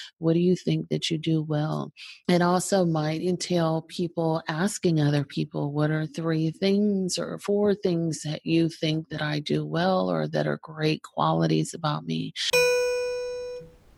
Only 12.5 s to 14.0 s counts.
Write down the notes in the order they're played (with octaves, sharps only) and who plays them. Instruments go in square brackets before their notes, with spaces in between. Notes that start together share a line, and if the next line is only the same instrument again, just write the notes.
[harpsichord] B4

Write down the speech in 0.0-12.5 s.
What do you think that you do well? It also might entail people asking other people, what are three things or four things that you think that I do well or that are great qualities about me?